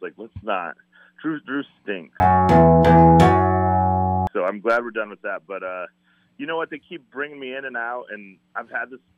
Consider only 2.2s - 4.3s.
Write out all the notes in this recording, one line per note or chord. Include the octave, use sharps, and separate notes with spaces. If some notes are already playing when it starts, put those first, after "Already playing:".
Already playing: F#2
E2
E2
F#2